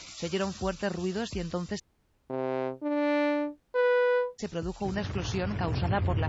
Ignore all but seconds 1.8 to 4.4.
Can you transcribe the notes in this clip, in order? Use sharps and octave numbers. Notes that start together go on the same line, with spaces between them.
C3
D4
B4